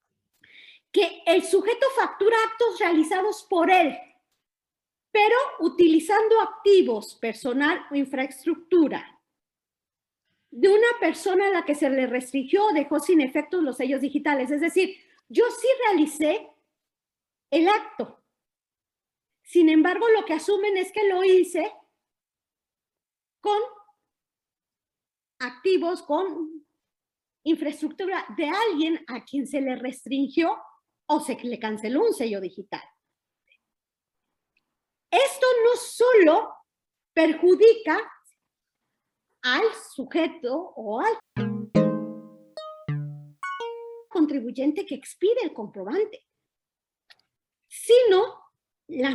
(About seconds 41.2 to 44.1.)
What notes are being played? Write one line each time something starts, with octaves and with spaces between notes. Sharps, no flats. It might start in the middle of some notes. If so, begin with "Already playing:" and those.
B2 G#3 A#3
E3 G#3 A3 D#4 C5
D#5
D3
C#6 F#6
A#4